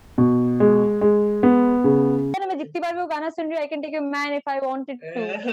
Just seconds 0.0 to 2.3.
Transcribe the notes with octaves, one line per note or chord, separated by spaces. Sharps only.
B2
G#3
G#3
B3
C#3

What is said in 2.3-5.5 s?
है ना मैं जितनी बार भी वो गाना सुन रही हूँ I can take your man if I wanted to